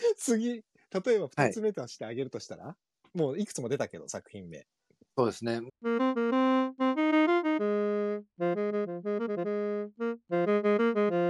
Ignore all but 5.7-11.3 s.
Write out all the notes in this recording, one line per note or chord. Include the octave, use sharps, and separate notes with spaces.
A#3
C4
A#3
C4
C4
D#4
D#4
F4
D#4
G#3
F3
G#3
G#3
F3
G#3
A#3
G#3
F3
G#3
A#3
F3
G#3
G#3
A#3
G#3
F3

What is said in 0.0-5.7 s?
次、例 えば2つ目としてあげるとしたら、もういくつも出たけど、作品名。そうですね。